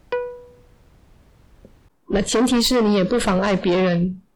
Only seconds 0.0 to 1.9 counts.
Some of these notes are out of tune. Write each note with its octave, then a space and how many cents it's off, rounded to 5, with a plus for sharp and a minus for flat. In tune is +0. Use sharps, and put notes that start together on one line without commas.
B4 -15